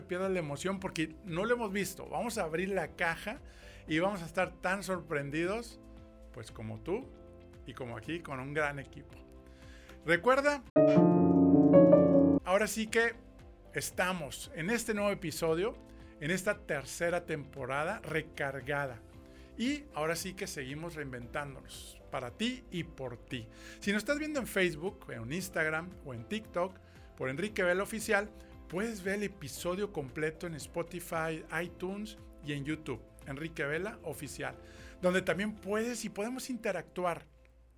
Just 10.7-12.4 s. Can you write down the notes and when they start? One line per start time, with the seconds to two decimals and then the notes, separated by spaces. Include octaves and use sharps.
10.76 D3 D#5
10.96 F3
11.15 F#2
11.34 F#2
11.53 D3
11.73 F3 C#5
11.92 F#2 D5
12.12 F#2 C#5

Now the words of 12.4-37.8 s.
ahora sí que estamos en este nuevo episodio, en esta tercera temporada recargada. Y ahora sí que seguimos reinventándonos para ti y por ti. Si nos estás viendo en Facebook, en Instagram o en TikTok, por Enrique Vela Oficial, puedes ver el episodio completo en Spotify, iTunes y en YouTube, Enrique Vela Oficial, donde también puedes y podemos interactuar